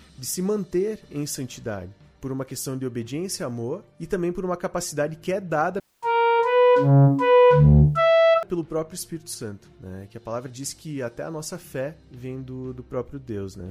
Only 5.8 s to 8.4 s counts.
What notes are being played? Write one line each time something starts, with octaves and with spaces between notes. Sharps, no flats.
A#4
B4
C#3
B4
D2
E5